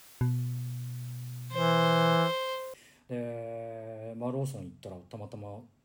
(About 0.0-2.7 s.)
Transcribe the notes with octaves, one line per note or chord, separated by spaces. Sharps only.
B2
E3 C5